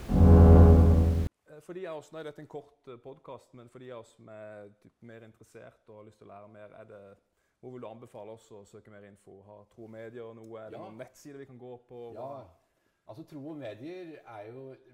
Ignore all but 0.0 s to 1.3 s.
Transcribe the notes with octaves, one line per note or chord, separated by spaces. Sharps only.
F#1 E2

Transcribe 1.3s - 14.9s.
Eh, For de av oss, Nå er dette en kort podkast, men for de av oss som er typ, mer interessert og har lyst til å lære mer, er det, hvor vil du anbefale oss å søke mer info? Har Tro og Medier noe? Er det Ja. noen nettsider vi kan gå på? Ja, altså Tro og medier er jo